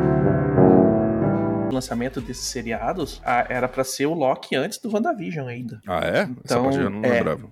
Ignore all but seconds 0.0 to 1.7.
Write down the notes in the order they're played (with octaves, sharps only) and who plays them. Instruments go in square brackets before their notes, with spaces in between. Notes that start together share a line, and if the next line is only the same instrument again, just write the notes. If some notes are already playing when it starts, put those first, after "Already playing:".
Already playing: [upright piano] D2 C3 F#3 C4 E4
[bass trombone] G2
[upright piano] B1 A2 E3 [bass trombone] F#2
[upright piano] A2 E3 G3 D4